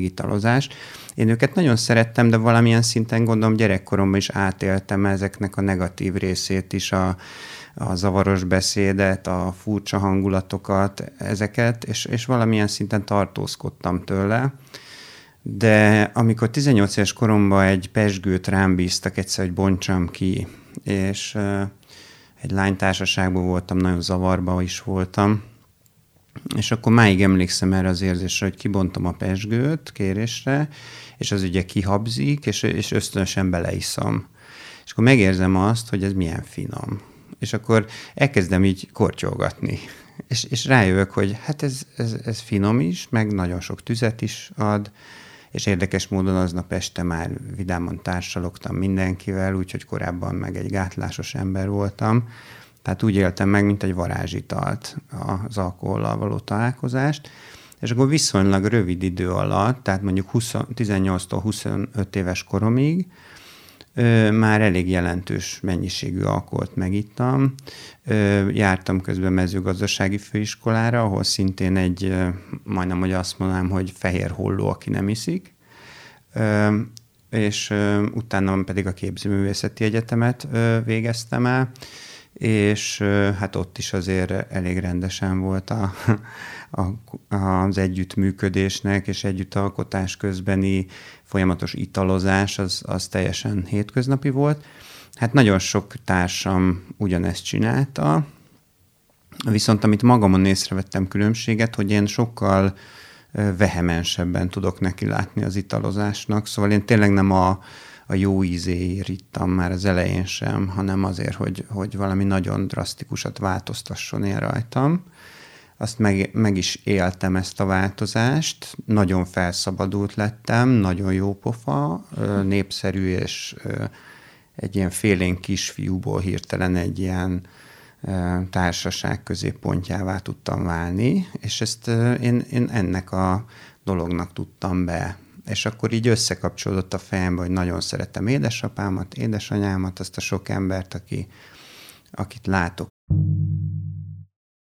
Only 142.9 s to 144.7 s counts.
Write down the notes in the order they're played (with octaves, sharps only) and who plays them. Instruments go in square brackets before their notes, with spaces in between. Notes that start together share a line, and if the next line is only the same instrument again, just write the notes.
[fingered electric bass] G2 D3 D#3